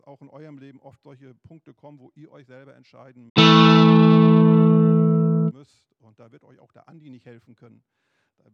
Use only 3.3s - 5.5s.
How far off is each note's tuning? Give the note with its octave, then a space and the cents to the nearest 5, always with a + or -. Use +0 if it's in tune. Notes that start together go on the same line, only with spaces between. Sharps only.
E3 -20 A3 +0